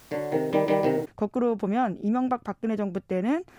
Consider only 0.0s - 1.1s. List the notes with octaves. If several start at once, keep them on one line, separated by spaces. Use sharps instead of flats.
D3 F#3
C3 D#3
D#3 G3
D#3 G3
C3 D#3